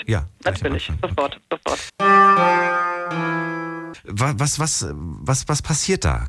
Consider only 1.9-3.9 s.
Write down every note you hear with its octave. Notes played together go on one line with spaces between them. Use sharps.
G3
F3
E3